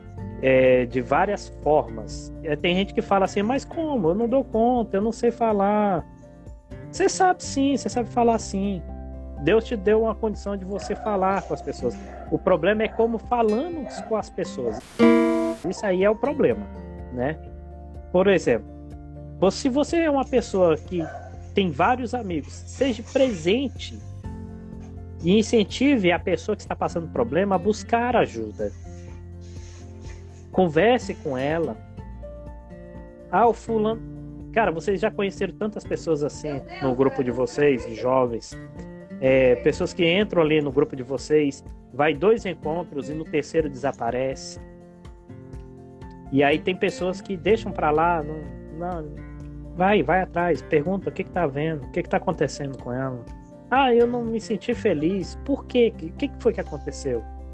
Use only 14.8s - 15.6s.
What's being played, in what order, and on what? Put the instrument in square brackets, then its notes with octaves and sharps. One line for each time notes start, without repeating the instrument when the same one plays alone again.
[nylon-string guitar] A#3 E4